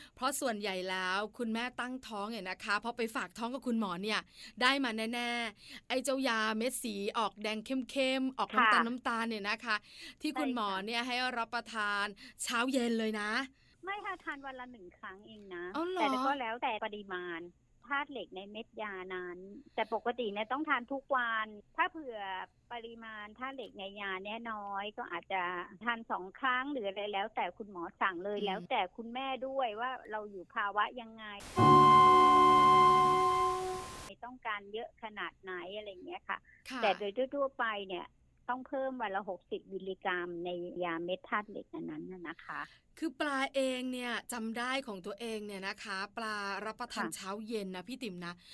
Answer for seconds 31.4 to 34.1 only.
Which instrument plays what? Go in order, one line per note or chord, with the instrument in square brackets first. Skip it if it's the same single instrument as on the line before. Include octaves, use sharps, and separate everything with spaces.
[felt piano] D2 A#2 [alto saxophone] F#4 [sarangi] C6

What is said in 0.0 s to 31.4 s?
เพราะส่วนใหญ่แล้วคุณแม่ตั้งท้องเนี่ยนะคะพอไปฝากท้องกับคุณหมอเนี่ยได้มาแน่ๆไอ้เจ้ายาเม็ดสีออกแดงเข้มๆออกน้ำตาลน้ำตาลเนี่ยนะคะที่คุณหมอเนี่ยให้รับประทานเช้าเย็นเลยนะไม่ค่ะทานวันละหนึ่งครั้งเองนะแต่ก็แล้วแต่ปริมาณธาตุเหล็กในเม็ดยานั้นแต่ปกติเนี่ยต้องทานทุกวัน ถ้าเผื่อปริมาณธาตุเหล็กในยาเนี่ยน้อย ก็อาจจะทานสองครั้งหรืออะไรแล้ว แต่คุณหมอสั่งเลยแล้ว แต่คุณแม่ด้วยว่าเราอยู่ภาวะยังไง